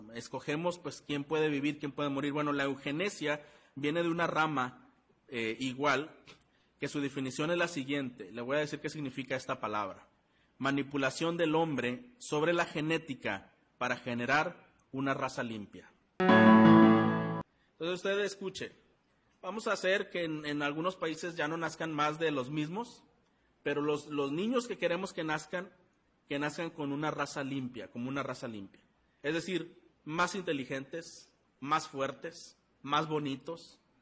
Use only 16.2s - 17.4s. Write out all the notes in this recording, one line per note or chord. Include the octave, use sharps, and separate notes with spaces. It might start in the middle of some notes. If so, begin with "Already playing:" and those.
Already playing: F#3
A2 C#5
A2
E3
A2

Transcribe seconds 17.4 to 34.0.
Entonces usted escuche, vamos a hacer que en, algunos países ya no nazcan más de los mismos, pero los, los niños que queremos que nazcan, que nazcan con una raza limpia, como una raza limpia. Es decir, más inteligentes, más fuertes, más bonitos,